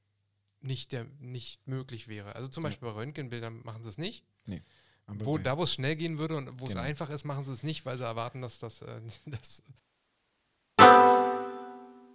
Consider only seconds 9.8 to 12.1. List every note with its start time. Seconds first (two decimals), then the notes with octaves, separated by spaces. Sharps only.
10.79 B3 C4 G4 A4